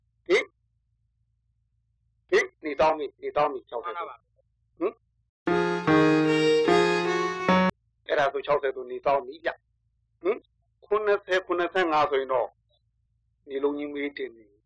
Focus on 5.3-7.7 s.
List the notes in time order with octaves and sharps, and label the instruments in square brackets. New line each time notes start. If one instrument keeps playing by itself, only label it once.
[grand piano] F3 [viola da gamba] G#4
[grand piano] D#3 [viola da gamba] G#4
[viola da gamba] A#4
[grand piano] F3 [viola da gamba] G#4
[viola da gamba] F#4
[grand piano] F#3